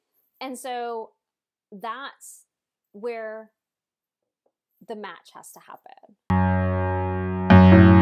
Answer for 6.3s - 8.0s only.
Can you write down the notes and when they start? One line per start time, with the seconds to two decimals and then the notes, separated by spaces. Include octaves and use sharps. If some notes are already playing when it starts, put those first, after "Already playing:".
Already playing: F#2
7.50 F#2
7.72 A2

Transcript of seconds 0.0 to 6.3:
And so that's where the match has to happen.